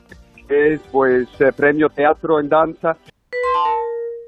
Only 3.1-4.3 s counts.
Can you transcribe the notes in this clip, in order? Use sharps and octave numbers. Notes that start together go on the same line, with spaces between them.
B4
C6
A5
A#4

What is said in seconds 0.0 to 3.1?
es pues eh, premio teatro en danza.